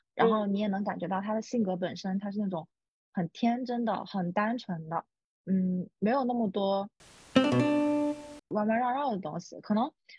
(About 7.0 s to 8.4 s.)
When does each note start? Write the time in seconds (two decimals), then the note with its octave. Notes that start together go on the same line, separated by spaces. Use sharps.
7.36 C4
7.44 D4
7.52 B2
7.59 D4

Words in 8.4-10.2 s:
弯弯绕绕的东西，可能，